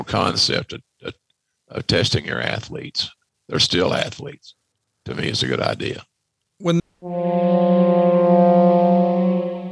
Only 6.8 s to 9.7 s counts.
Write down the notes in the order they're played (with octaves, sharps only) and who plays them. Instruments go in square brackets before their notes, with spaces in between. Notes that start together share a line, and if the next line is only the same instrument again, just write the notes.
[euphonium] F3 [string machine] F#3